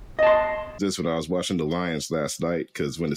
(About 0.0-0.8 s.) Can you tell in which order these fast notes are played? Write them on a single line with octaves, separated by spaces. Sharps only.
D#5 A5 C6